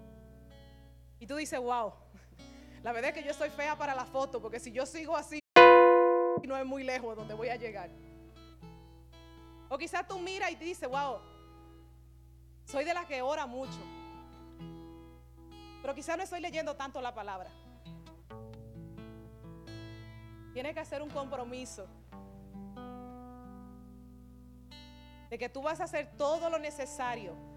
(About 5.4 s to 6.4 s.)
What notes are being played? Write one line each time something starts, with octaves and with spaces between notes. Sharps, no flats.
F4 B4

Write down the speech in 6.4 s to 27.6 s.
no es muy lejos donde voy a llegar. O quizás tú miras y dices, wow, soy de la que ora mucho, pero quizás no estoy leyendo tanto la palabra. Tienes que hacer un compromiso de que tú vas a hacer todo lo necesario